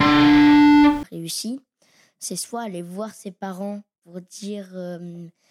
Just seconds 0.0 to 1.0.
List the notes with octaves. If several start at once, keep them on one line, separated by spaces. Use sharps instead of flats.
D4 C6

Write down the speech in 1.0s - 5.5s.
réussi, c'est soit aller voir ses parents pour dire euh,